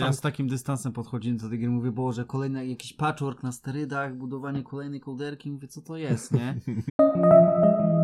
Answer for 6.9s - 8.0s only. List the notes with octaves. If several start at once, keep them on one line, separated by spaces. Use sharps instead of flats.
C#4 D#5
F3
D#5
F3 E5
F3
G#3 D#5
E3